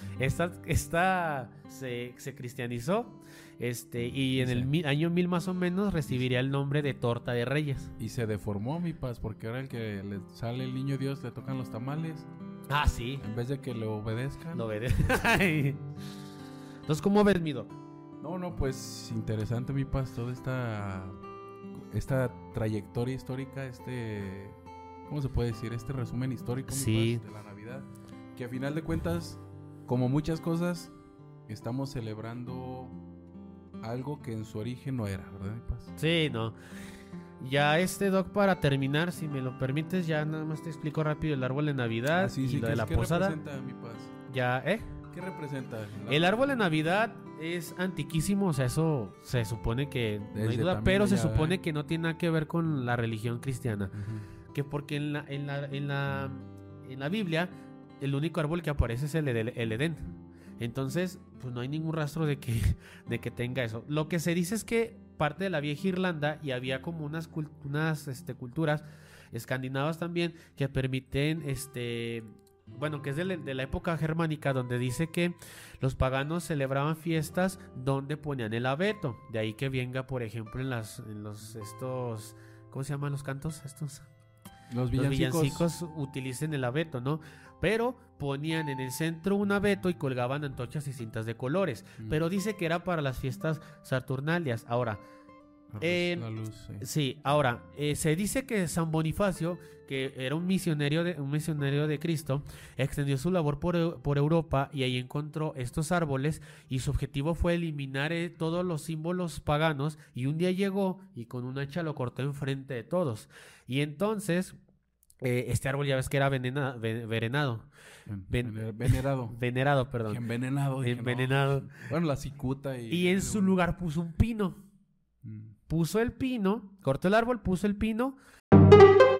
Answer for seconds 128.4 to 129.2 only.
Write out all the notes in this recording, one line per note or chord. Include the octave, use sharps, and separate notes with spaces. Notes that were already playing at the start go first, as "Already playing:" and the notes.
G2 D#3 G3
G#4
G4
C5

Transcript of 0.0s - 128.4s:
Esta, esta se, se cristianizó este, y en el año 1000 más o menos recibiría el nombre de torta de reyes. Y se deformó mi paz, porque ahora el que le sale el niño Dios le tocan los tamales. Ah, sí. En vez de que le obedezcan. Lo obedece. Entonces, ¿cómo ves, mi doc? No, no, pues interesante mi paz, toda esta esta trayectoria histórica, este ¿cómo se puede decir? Este resumen histórico mi paz, de la Navidad, que a final de cuentas, como muchas cosas, estamos celebrando algo que en su origen no era, ¿verdad, mi paz? Sí, no. Ya este doc para terminar, si me lo permites, ya nada más te explico rápido el árbol de Navidad Ah, sí, y sí, lo ¿qué- de la posada. mi paz? Ya, ¿eh? ¿Qué representa? El árbol de Navidad es antiquísimo, o sea, eso se supone que no hay duda, pero se supone ¿eh? que no tiene nada que ver con la religión cristiana. Que porque en la, en la, en la, en la Biblia el único árbol que aparece es el, el Edén. Entonces, pues no hay ningún rastro de que, de que tenga eso. Lo que se dice es que parte de la vieja Irlanda y había como unas este, culturas escandinavas también que permiten este bueno, que es de la, de la época germánica, donde dice que los paganos celebraban fiestas donde ponían el abeto. De ahí que venga, por ejemplo, en las, en los estos, ¿cómo se llaman los cantos? Estos, Los los villancicos. villancicos utilicen el abeto, ¿no? Pero ponían en el centro un abeto y colgaban antorchas y cintas de colores. Mm. Pero dice que era para las fiestas saturnalias. Ahora, Eh, la luz, sí. Sí, ahora, eh, se dice que San Bonifacio, que era un misionero de, un misionero de Cristo, extendió su labor por, por Europa y ahí encontró estos árboles y su objetivo fue eliminar eh, todos los símbolos paganos y un día llegó y con un hacha lo cortó enfrente de todos. Y entonces, este árbol ya ves que era venena- verenado, ven- Vener- venerado. venerado, perdón. Envenenado. no. Envenenado. Bueno, la cicuta y... Y en su lugar puso un pino. Mm. Puso el pino, cortó el árbol, puso el pino,